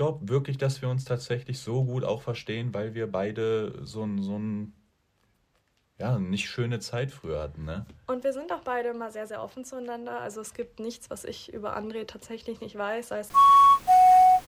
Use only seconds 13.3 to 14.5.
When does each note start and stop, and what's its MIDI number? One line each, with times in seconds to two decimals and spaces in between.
13.35 13.73 85
13.88 14.35 78